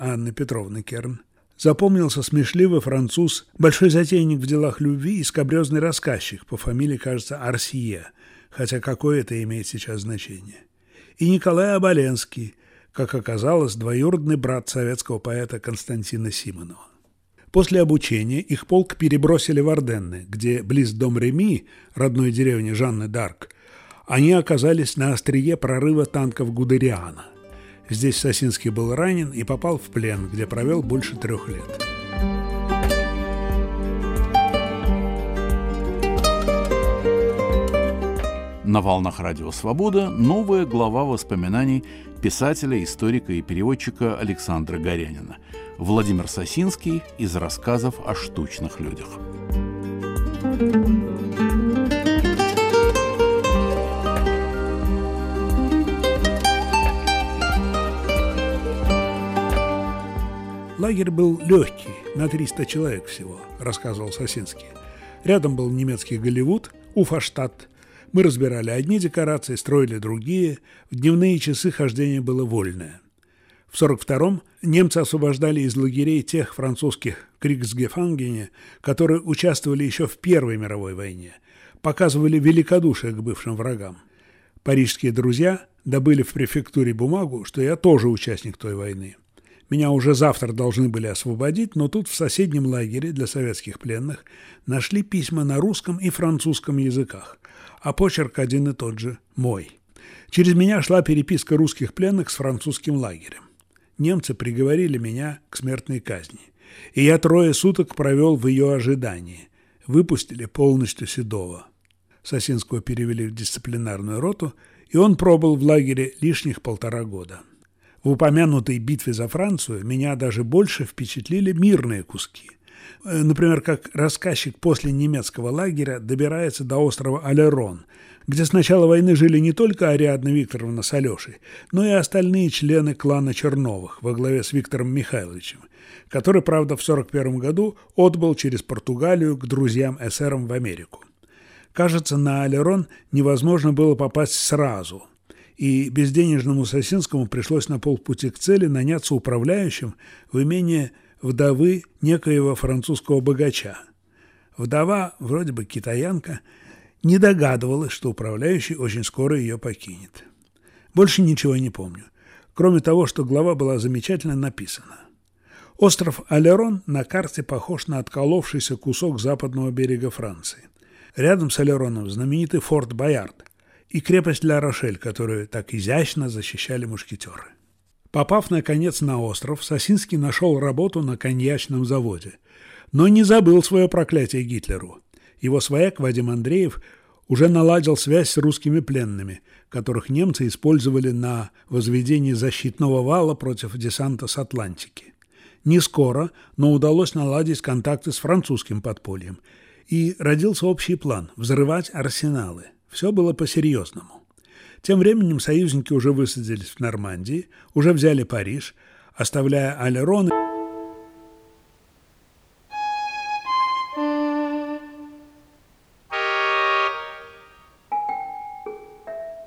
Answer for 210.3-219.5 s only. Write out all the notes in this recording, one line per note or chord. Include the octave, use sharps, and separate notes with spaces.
E4 A4
G#5
C6
D4
G4 A#4 C#5 D#5
G#5
G5
G#4
E5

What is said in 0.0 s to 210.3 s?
Анны Петровны Керн. Запомнился смешливый француз, большой затейник в делах любви и скобрезный рассказчик по фамилии, кажется, Арсье, хотя какое это имеет сейчас значение. И Николай Оболенский, как оказалось, двоюродный брат советского поэта Константина Симонова. После обучения их полк перебросили в Орденны, где близ дом Реми, родной деревни Жанны Дарк, они оказались на острие прорыва танков Гудериана. Здесь Сосинский был ранен и попал в плен, где провел больше трех лет. На волнах Радио Свобода новая глава воспоминаний писателя, историка и переводчика Александра Горянина. Владимир Сосинский из рассказов о штучных людях. Лагерь был легкий, на 300 человек всего, рассказывал Сосинский. Рядом был немецкий Голливуд, Уфаштадт, мы разбирали одни декорации, строили другие. В дневные часы хождение было вольное. В 42-м немцы освобождали из лагерей тех французских Криксгефангене, которые участвовали еще в Первой мировой войне, показывали великодушие к бывшим врагам. Парижские друзья добыли в префектуре бумагу, что я тоже участник той войны. Меня уже завтра должны были освободить, но тут в соседнем лагере для советских пленных нашли письма на русском и французском языках а почерк один и тот же– мой. Через меня шла переписка русских пленных с французским лагерем. Немцы приговорили меня к смертной казни, и я трое суток провел в ее ожидании. Выпустили полностью Седова. Сосинского перевели в дисциплинарную роту, и он пробыл в лагере лишних полтора года. В упомянутой битве за Францию меня даже больше впечатлили мирные куски. Э, например, как рассказчик после немецкого лагеря добирается до острова Алерон, где с начала войны жили не только Ариадна Викторовна с Алешей, но и остальные члены клана Черновых во главе с Виктором Михайловичем, который, правда, в 1941 году отбыл через Португалию к друзьям-эсерам в Америку. Кажется, на Алерон невозможно было попасть сразу, и безденежному Сосинскому пришлось на полпути к цели наняться управляющим в имение вдовы некоего французского богача. Вдова, вроде бы китаянка, не догадывалась, что управляющий очень скоро ее покинет. Больше ничего не помню, кроме того, что глава была замечательно написана. Остров Алерон на карте похож на отколовшийся кусок западного берега Франции. Рядом с Алероном знаменитый форт Боярд и крепость Ля Рошель, которую так изящно защищали мушкетеры. Попав, наконец, на остров, Сосинский нашел работу на коньячном заводе. Но не забыл свое проклятие Гитлеру. Его свояк Вадим Андреев уже наладил связь с русскими пленными, которых немцы использовали на возведении защитного вала против десанта с Атлантики. Не скоро, но удалось наладить контакты с французским подпольем. И родился общий план– взрывать арсеналы. Все было по-серьезному. Тем временем союзники уже высадились в Нормандии, уже взяли Париж, оставляя Алерон